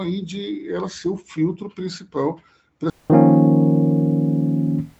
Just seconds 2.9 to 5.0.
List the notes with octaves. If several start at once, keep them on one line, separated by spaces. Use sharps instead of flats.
D#3 F3 A#3 C#4